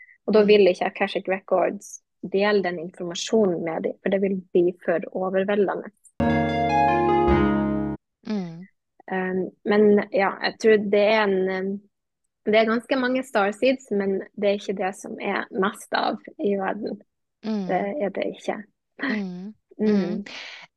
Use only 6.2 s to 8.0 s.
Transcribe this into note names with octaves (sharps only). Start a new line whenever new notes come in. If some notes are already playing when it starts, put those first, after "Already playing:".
Already playing: F2 D#3 A#3 D#4 C#5
F5
F5
G#5
F4
G#4
C#2 C#3 G#3 D#4 G#4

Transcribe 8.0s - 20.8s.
Mm. Men ja, jeg tror det er en Det er ganske mange starseeds, men det er ikke det som er mest av i verden. Mm. Det er det ikke. Mm. Mm.